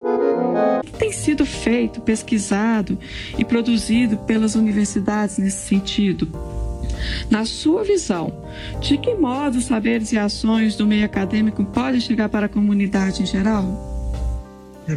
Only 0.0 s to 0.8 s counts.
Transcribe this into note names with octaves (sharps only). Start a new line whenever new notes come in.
B3 F4 G#4 A4 B4
C#4 F4 G#4 A#4
F3 B3
A3 C4 D#5 F#5 G#5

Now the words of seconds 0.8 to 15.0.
que tem sido feito, pesquisado e produzido pelas universidades nesse sentido? Na sua visão, de que modo os saberes e ações do meio acadêmico podem chegar para a comunidade em geral? É,